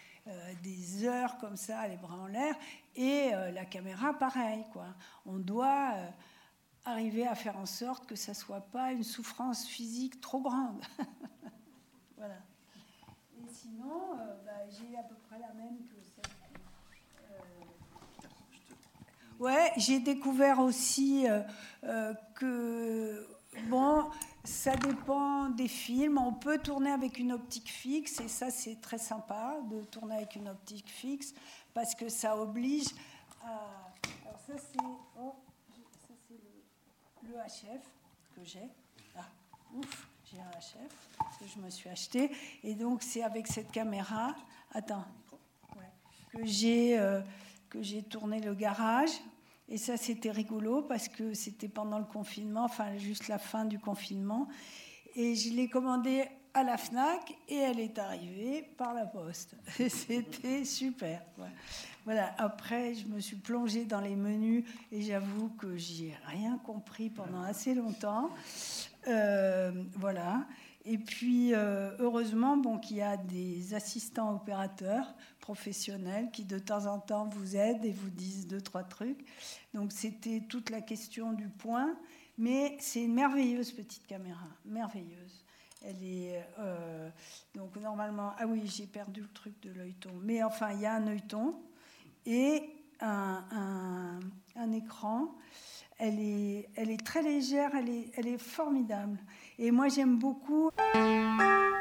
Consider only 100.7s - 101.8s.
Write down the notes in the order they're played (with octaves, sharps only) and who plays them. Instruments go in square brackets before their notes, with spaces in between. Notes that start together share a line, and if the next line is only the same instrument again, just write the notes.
[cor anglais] A4 [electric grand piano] G5
[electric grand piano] A3
[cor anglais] G4 [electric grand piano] E6 G#6 A#6